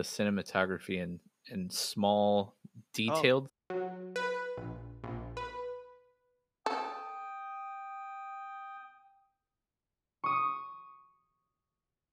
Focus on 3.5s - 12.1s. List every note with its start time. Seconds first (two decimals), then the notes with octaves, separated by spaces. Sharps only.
3.70 F#3
4.16 B4
4.58 A#1
5.04 A#1
5.37 B4
6.66 A4 G5 D#6
10.24 C#6 D#6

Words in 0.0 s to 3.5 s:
cinematography and and small detailed